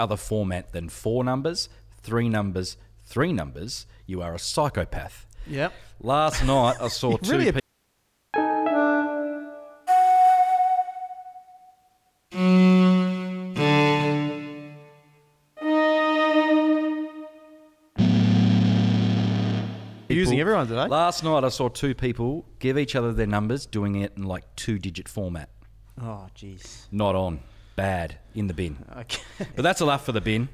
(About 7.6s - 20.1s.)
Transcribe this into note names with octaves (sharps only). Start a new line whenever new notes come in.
D#4 A4 G#5
D4 E5
F#5
F#3
D3
D#4 D#5
A2 F#3 A3 B3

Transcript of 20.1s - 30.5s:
abusing everyone today. Last night I saw two people give each other their numbers, doing it in like two-digit format. Oh jeez. Not on. Bad in the bin. Okay. But that's enough for the bin.